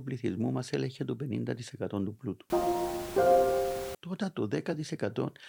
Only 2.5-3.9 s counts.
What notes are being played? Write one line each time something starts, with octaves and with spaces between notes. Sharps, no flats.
F4 D#5 G5 A#5
G4 C5 F5